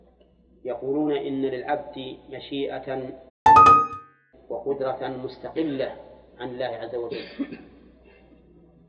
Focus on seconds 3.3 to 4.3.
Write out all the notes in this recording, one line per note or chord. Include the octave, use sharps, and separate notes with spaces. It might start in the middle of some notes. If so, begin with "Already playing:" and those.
A5
D#6
D#6